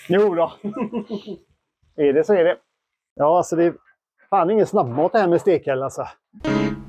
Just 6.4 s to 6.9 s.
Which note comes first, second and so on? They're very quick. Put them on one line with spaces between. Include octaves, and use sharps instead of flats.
D#4 C#3 G#3 A3 E4